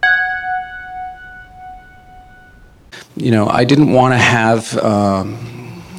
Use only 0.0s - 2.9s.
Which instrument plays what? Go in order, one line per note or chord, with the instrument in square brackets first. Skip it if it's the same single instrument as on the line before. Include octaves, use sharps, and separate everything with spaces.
[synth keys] F#5 [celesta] G#6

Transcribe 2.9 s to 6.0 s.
you know, I didn't want to have um,